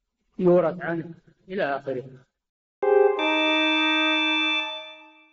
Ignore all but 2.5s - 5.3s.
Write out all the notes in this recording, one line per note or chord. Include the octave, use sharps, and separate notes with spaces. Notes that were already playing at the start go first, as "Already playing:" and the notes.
G4 G#4 C5
D#4 A5 D6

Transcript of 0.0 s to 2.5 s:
يورث عنه إلى آخره.